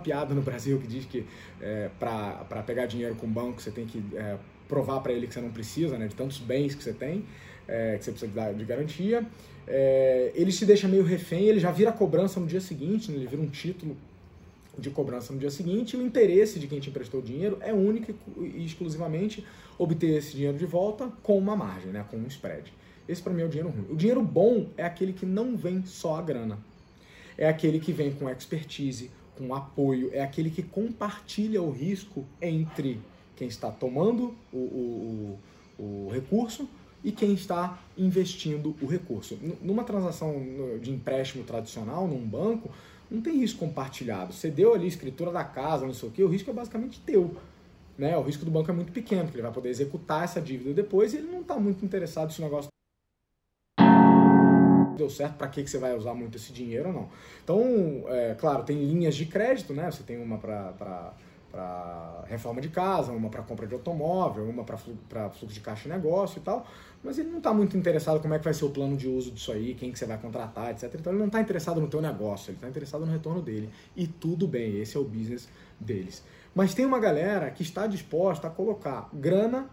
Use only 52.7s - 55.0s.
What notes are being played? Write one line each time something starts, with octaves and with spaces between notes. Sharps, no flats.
G#2 C#3 F#3 A3